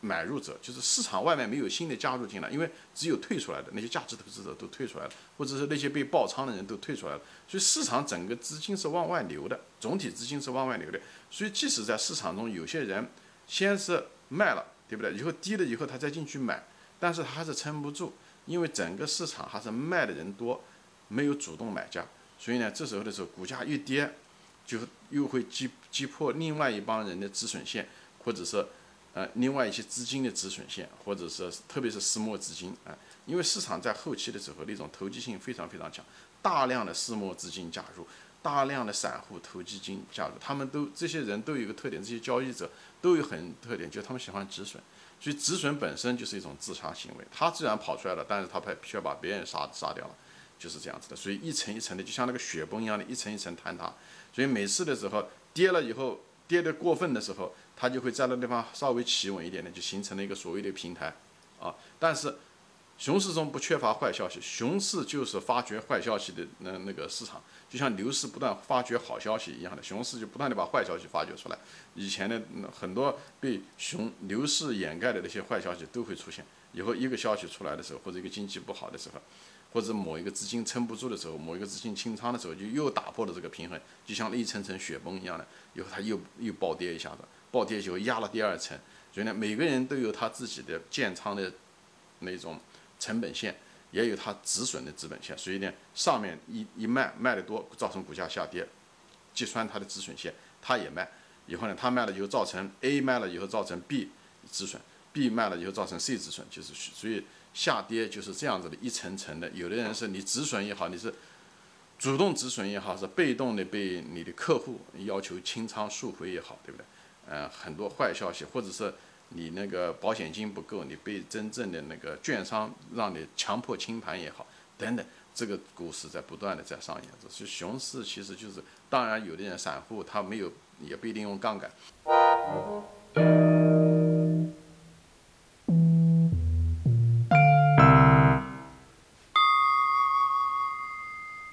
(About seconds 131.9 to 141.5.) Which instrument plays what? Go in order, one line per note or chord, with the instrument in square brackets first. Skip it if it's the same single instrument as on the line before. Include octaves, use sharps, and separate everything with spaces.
[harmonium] F4 A#4 B4 D#5 G5 A#5
G#2 D#3 F#3 D4
G#3
[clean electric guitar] E3 F#3 D#4 [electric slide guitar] A#4 D5 D#5
[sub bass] E3
E2
A#2
[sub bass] D3 [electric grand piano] F5 F6 D7
[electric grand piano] C2 E6
[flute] C#6 [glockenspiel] D#6 [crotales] C7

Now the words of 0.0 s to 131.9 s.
买入者，就是市场外面没有新的加入进来，因为只有退出来的那些价值投资者都退出来了，或者是那些被爆仓的人都退出来了。所以市场整个资金是往外流的，总体资金是往外流的。所以即使在市场中有些人先是卖了，对不对？以后低了以后他再进去买，但是他还是撑不住。因为整个市场还是卖的人多，没有主动买家，所以呢，这时候的时候，股价一跌，就又会击击破另外一帮人的止损线，或者是呃另外一些资金的止损线，或者是特别是私募资金啊，因为市场在后期的时候那种投机性非常非常强，大量的私募资金加入，大量的散户投机金加入，他们都这些人都有一个特点，这些交易者都有很特点，就是他们喜欢止损。所以止损本身就是一种自杀行为，他自然跑出来了，但是他怕需要把别人杀杀掉了，就是这样子的。所以一层一层的，就像那个雪崩一样的，一层一层坍塌。所以每次的时候跌了以后，跌得过分的时候，它就会在那地方稍微企稳一点的，就形成了一个所谓的平台啊。但是熊市中不缺乏坏消息，熊市就是发掘坏消息的那那个市场，就像牛市不断发掘好消息一样的，熊市就不断的把坏消息发掘出来。以前的很多被熊牛市掩盖的那些坏消息都会出现。以后一个消息出来的时候，或者一个经济不好的时候，或者某一个资金撑不住的时候，某一个资金清仓的时候，就又打破了这个平衡，就像一层层雪崩一样的，以后它又又暴跌一下子，暴跌就压了第二层。所以呢，每个人都有他自己的建仓的那种。成本线也有它止损的资本线，所以呢，上面一一卖卖的多，造成股价下跌，击穿它的止损线，它也卖，以后呢，它卖了以后造成 A 卖了以后造成 B 止损，B 卖了以后造成 C 止损，就是所以 下跌就是这样子的一层层的。有的人是你止损也好，你是主动止损也好，是被动的被你的客户要求清仓赎回也好，对不对？嗯，很多坏消息或者是。你那个保险金不够，你被真正的那个券商让你强迫清盘也好，等等，这个故事在不断的在上演着。所以熊市其实就是，当然有的人散户他没有，也不一定用杠杆，